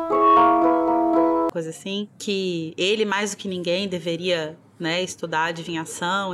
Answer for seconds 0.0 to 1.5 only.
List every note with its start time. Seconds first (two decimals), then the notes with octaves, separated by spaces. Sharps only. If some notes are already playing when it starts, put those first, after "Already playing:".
Already playing: E4
0.10 G#4 C#5 E5
0.36 A#3
0.61 E4 B4
0.87 A#3
1.13 E4 B4